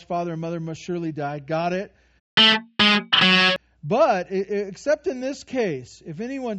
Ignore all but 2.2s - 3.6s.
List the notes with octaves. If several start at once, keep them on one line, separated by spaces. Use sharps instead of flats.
A3
G#3
F#3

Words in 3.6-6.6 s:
But, except in this case, if anyone